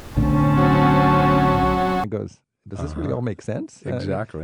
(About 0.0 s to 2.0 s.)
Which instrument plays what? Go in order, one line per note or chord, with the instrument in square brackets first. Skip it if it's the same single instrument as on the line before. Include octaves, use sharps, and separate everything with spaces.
[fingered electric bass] B1 A2 D3 [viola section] C4 C#4 A5
[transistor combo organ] F#3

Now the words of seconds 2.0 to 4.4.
of goes, does this uh-huh. really all make sense? Uh, exactly.